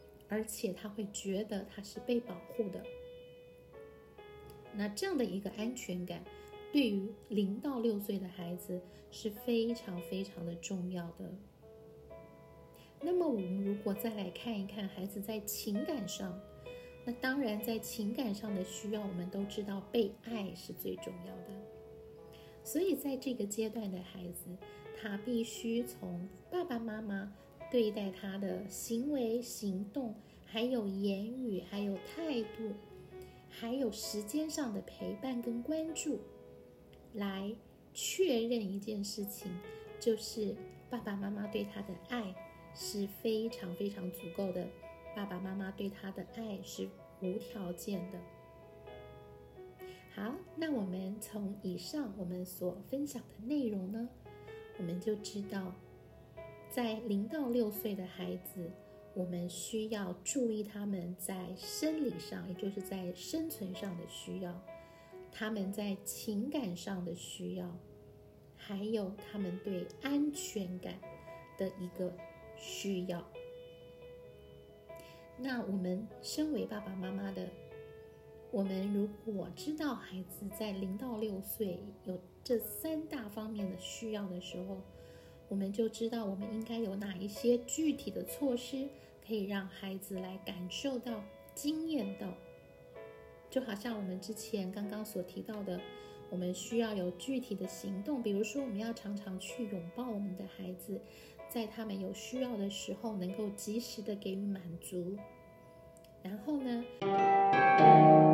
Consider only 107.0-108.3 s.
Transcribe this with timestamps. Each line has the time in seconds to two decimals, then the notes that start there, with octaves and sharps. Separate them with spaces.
107.02 G3
107.14 A#4 E5
107.53 G4 C5 C#5 G5
107.78 D#3 F#3 A3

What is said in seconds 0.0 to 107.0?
而且他会觉得他是被保护的。那这样的一个安全感，对于零到六岁的孩子是非常非常的重要的。那么，我们如果再来看一看孩子在情感上，那当然在情感上的需要，我们都知道被爱是最重要的。所以，在这个阶段的孩子。他必须从爸爸妈妈对待他的行为、行动，还有言语，还有态度，还有时间上的陪伴跟关注，来确认一件事情，就是爸爸妈妈对他的爱是非常非常足够的，爸爸妈妈对他的爱是无条件的。好，那我们从以上我们所分享的内容呢？我们就知道，在零到六岁的孩子，我们需要注意他们在生理上，也就是在生存上的需要；他们在情感上的需要，还有他们对安全感的一个需要。那我们身为爸爸妈妈的，我们如果知道孩子在零到六岁有这三大方面的需要的时候，我们就知道我们应该有哪一些具体的措施，可以让孩子来感受到、经验到。就好像我们之前刚刚所提到的，我们需要有具体的行动，比如说我们要常常去拥抱我们的孩子，在他们有需要的时候能够及时的给予满足。然后呢，